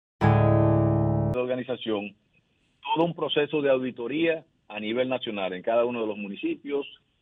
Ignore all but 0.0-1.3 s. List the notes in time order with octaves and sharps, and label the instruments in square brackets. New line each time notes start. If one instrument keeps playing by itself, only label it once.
[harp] D2 A2 G#3 G#5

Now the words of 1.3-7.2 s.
de Organización todo un proceso de auditoría a nivel nacional en cada uno de los municipios,